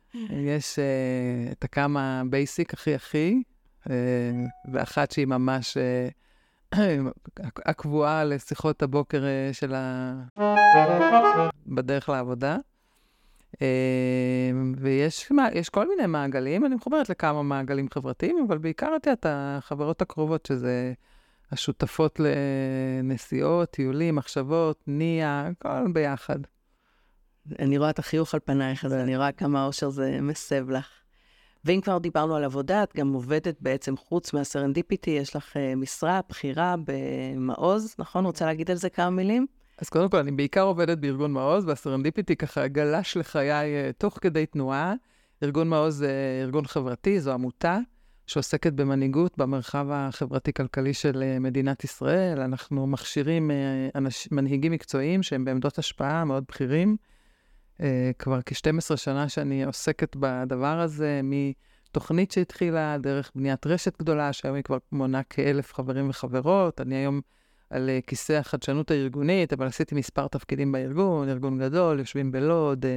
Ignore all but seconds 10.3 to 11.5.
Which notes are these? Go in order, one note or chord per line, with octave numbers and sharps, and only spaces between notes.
G#3
G#5
D#3
F3
E4
A#3
G#4
E3